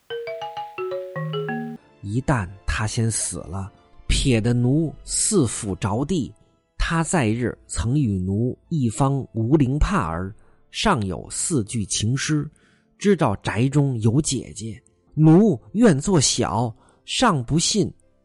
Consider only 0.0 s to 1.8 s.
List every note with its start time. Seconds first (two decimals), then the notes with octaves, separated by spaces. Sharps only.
0.10 A#4
0.27 E5
0.42 G#5
0.57 G#5
0.78 F#4
0.91 C#5
1.16 D#3
1.33 G#4
1.49 A#3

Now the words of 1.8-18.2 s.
一旦他先死了，撇得奴四腹着地。”他在日曾与奴一方无灵帕儿，尚有四句情诗。知道宅中有姐姐，奴愿做小，尚不信。